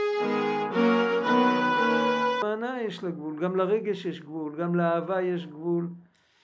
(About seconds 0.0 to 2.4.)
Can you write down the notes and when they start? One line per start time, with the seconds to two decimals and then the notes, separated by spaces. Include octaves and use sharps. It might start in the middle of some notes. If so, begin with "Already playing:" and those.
Already playing: G#4
0.20 D#3 G#3 B3
0.72 F#3 A#3 C#4 A#4
1.25 D#3 F#3 B3 B4
1.77 D#3 A#3 C#4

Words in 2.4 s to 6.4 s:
ההנאה יש לה גבול, גם לרגש יש גבול, גם לאהבה יש גבול.